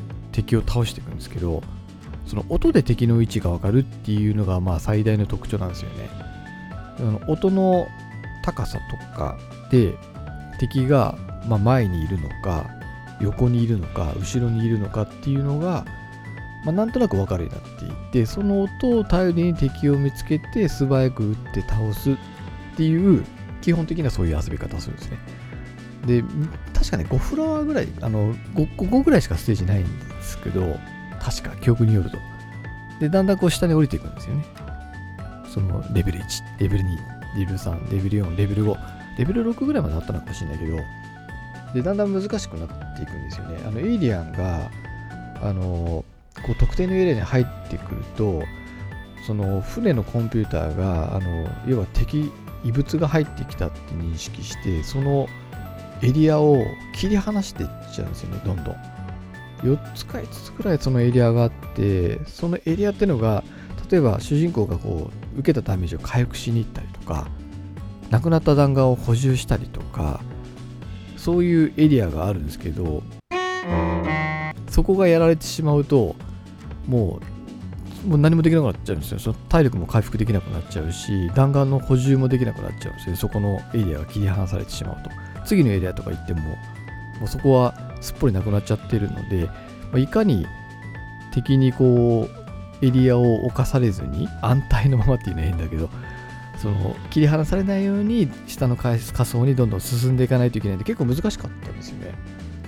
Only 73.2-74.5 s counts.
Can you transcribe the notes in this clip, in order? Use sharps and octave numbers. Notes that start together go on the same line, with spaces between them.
F#4
E2 F3
D#3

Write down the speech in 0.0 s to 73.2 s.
敵を倒していくんですけどその音で敵の位置が分かるっていうのがまあ最大の特徴なんですよね。の音の高さとかで敵がま前にいるのか横にいるのか後ろにいるのかっていうのが、まあ、なんとなく分かるようになっていてその音を頼りに敵を見つけて素早く撃って倒すっていう基本的にはそういう遊び方をするんですね。で 確かね5フロアぐらいあの 5, 5ぐらいしかステージないんですけど 確か記憶によると。でだんだんこう下に降りていくんですよね。そのレベル1レベル2 レベル3レベル4レベル5 レベル6ぐらいまであったのかもしれないけど でだんだん難しくなっていくんですよね。あのエイリアンがあのこう特定のエリアに入ってくるとその船のコンピューターがあの要は敵異物が入ってきたって認識してそのエリアを切り離していっちゃうんですよねどんどん。4つか5つくらいそのエリアがあってそのエリアっていうのが 例えば主人公がこう受けたダメージを回復しに行ったりとか亡くなった弾丸を補充したりとかそういうエリアがあるんですけど